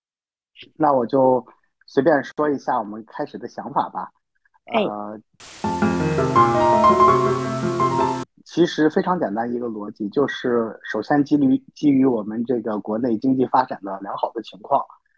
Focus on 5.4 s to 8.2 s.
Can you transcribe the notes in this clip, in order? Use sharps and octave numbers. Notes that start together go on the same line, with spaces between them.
F2 A5
F2
D#3
C3
A#2 C6
D#4
A#5
A3
C6
F#3
C6
C3 C#6
C3
A3
F3
C3 C6
A#5
C3 A5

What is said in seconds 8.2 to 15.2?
其实非常简单，一个逻辑就是首先基于基于我们这个国内经济发展的良好的情况，